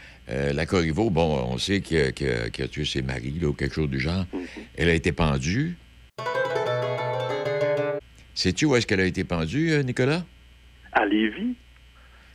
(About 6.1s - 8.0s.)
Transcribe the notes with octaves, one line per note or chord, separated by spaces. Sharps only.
A3
B4
E3 C5
B4
E3
A4
B2 A4
A3 G#4
B2 A4
C4
A4
D3 G#4
D3 G#4
D3
D3